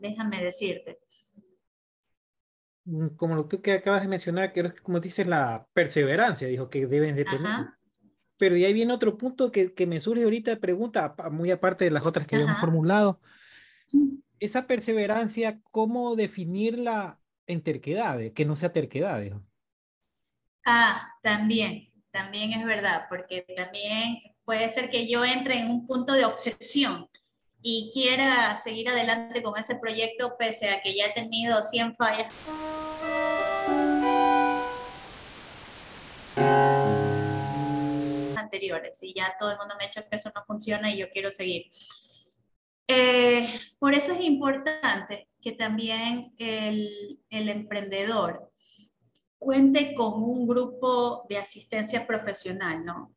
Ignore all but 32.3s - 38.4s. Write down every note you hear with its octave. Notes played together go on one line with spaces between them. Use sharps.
D#4
D#4 D5 E5
G4
D4 F#4 F#5 G#5
B4 G5
C#3 C4 F#4
G#2
D3